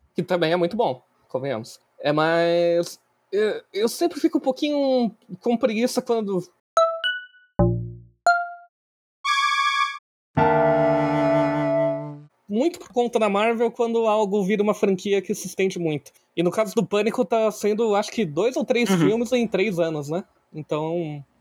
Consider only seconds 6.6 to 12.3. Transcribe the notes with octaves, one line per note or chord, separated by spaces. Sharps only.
E5
F#6
A#1
F5
C#6 D6 G#6
D#2 D3 A#4 E5 A5